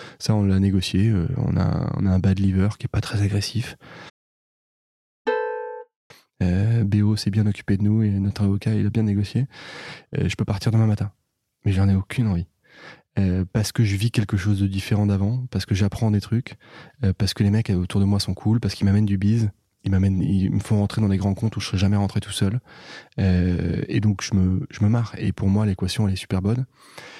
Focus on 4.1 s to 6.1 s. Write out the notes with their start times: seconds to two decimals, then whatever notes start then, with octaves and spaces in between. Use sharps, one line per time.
5.27 A4 B4 C5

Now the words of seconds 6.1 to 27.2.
Euh, BO s'est bien occupé de nous et notre avocat, il a bien négocié. Euh, je peux partir demain matin. Mais j'en ai aucune envie. Euh, parce que je vis quelque chose de différent d'avant, parce que j'apprends des trucs, euh, parce que les mecs autour de moi sont cool, parce qu'ils m'amènent du bise, ils m'amènent, ils me font rentrer dans des grands comptes où je serais jamais rentré tout seul. Euh, et donc je me, je me marre. Et pour moi, l'équation elle est super bonne.